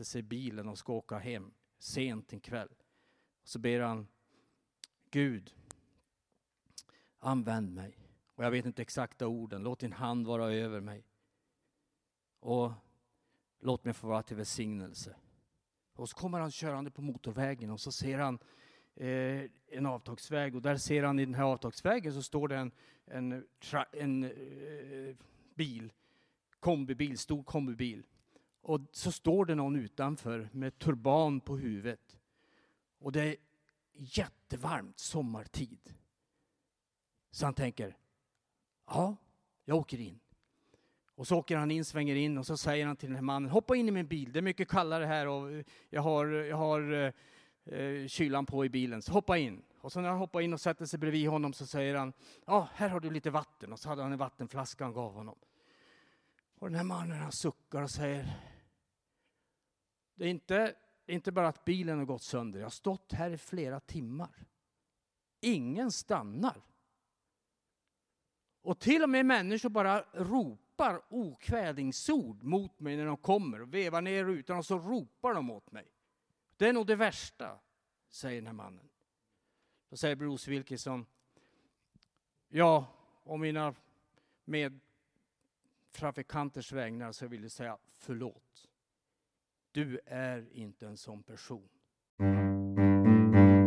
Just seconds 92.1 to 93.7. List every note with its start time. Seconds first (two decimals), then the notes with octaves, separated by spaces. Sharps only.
92.20 G2
92.77 G2
93.05 A2
93.34 G2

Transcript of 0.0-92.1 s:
sig i bilen och ska åka hem sent en kväll. Så ber han Gud, använd mig. Och jag vet inte exakta orden. Låt din hand vara över mig. Och låt mig få vara till välsignelse. Och så kommer han körande på motorvägen och så ser han eh, en avtagsväg och där ser han i den här avtagsvägen så står det en, en, en eh, bil, kombibil, stor kombibil. Och så står det någon utanför med turban på huvudet. Och det är jättevarmt sommartid. Så han tänker, ja, jag åker in. Och så åker han in, svänger in och så säger han till den här mannen, hoppa in i min bil, det är mycket kallare här och jag har, jag har eh, eh, kylan på i bilen, så hoppa in. Och så när han hoppar in och sätter sig bredvid honom så säger han, ja, här har du lite vatten. Och så hade han en vattenflaska han gav honom. Och den här mannen han suckar och säger, det är inte, inte bara att bilen har gått sönder, jag har stått här i flera timmar. Ingen stannar. Och till och med människor bara ropar ropar okvädingsord mot mig när de kommer och vevar ner rutan och så ropar de åt mig. Det är nog det värsta, säger den här mannen. Då säger Bruce Wilkinson, ja, om mina medtrafikanters vägnar så vill jag säga förlåt. Du är inte en sån person.